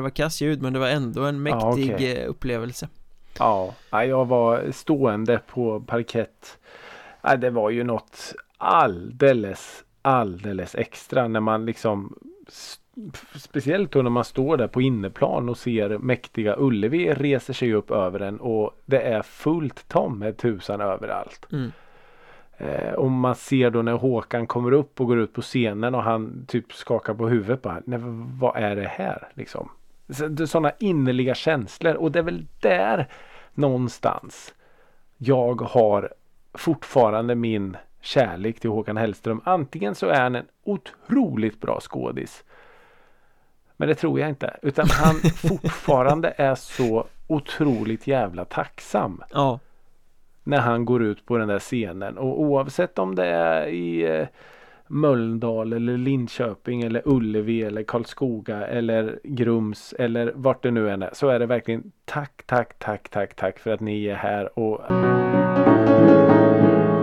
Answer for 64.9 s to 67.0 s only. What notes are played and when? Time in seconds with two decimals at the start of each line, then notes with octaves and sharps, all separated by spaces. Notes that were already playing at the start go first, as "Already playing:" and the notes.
Already playing: B2 F#3 C#4
65.03 B2
65.33 F#3
65.56 C#4
65.66 A2 D#4
65.87 C#4
65.98 E3 G#3
66.08 C#4
66.29 A2 D#4
66.61 E3 G#3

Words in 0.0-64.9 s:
var kass ljud men det var ändå en mäktig eh, upplevelse Ja, jag var stående på parkett. Det var ju något alldeles, alldeles extra när man liksom Speciellt då när man står där på inneplan och ser mäktiga Ullevi reser sig upp över en och det är fullt tom med tusan överallt. mm. Eh, och man ser då när Håkan kommer upp och går ut på scenen och han typ skakar på huvudet bara. Nej, vad är det här liksom? Sådana innerliga känslor och det är väl där någonstans jag har fortfarande min kärlek till Håkan Hellström. Antingen så är han en otroligt bra skådis. Men det tror jag inte. Utan han fortfarande är så otroligt jävla tacksam Ja, när han går ut på den där scenen. Och oavsett om det är i eh, Mölndal eller Linköping eller Ullevi eller Karlskoga eller Grums eller vart det nu än är. Så är det verkligen tack, tack, tack, tack, tack för att ni är här. Och